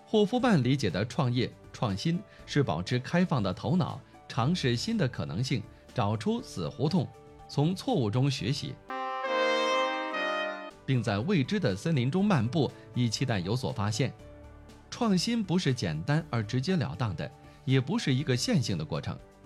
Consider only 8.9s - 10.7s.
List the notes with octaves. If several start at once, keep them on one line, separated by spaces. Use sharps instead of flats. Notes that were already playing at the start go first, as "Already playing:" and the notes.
Already playing: C4 G4
A#3 D#4 G4 C5
C4 D#4 G4
G3 D4 F4 D#5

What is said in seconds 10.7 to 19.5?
并在未知的森林中漫步，以期待有所发现。创新不是简单而直截了当的，也不是一个线性的过程。